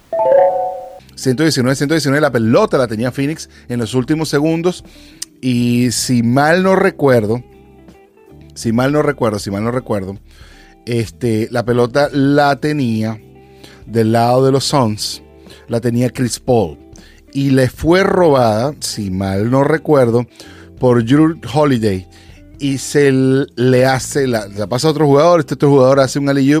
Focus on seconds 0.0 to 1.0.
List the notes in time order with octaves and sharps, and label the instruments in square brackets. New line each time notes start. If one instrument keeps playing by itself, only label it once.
[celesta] E5
A5
C5
C#5
F#5